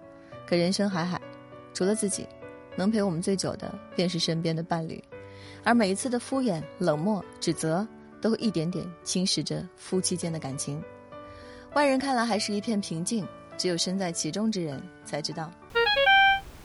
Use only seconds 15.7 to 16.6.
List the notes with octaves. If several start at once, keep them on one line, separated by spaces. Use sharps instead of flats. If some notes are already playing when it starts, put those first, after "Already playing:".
A#4
G#5
C#5
G5